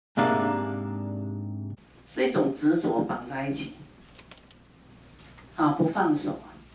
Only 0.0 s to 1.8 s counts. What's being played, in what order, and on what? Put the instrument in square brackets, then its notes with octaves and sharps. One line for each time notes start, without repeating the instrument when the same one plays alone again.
[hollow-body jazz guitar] G#2 C3 A#3 D4 G#4 F5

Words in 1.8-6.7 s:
是一种执着绑在一起。啊，不放手啊，